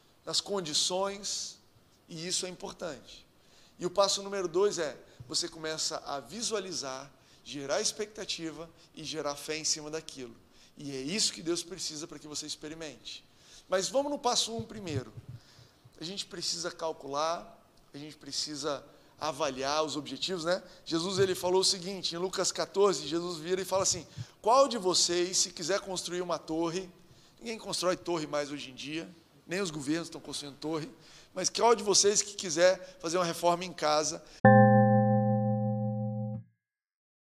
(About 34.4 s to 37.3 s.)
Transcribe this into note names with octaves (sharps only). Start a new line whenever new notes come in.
A#2 G#3 C5 G5 A6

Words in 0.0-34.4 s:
nas condições, e isso é importante. E o passo número dois é: você começa a visualizar, gerar expectativa e gerar fé em cima daquilo. E é isso que Deus precisa para que você experimente. Mas vamos no passo um primeiro. A gente precisa calcular, a gente precisa avaliar os objetivos, né? Jesus ele falou o seguinte, em Lucas 14, Jesus vira e fala assim: "Qual de vocês, se quiser construir uma torre, ninguém constrói torre mais hoje em dia, nem os governos estão construindo torre, mas qual de vocês que quiser fazer uma reforma em casa,